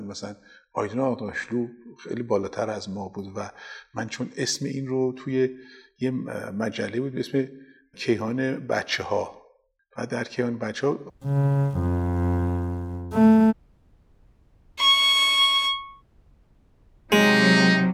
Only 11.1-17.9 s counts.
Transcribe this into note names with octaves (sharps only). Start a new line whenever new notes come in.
C#3
F2
A3
C#6
C3 F#3 G#3 D#4